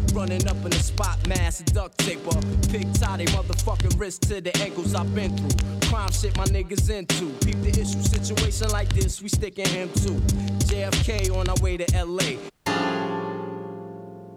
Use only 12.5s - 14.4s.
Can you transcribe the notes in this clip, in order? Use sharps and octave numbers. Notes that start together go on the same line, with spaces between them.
A2 F3 G3 C#4 D4 G#4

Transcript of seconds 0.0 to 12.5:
Running up in the spot, mass and duct taper. Pig tie they motherfucking wrist to the ankles I've been through. Crime shit my niggas into. Peep the issue, situation like this, we sticking him too. JFK on our way to LA.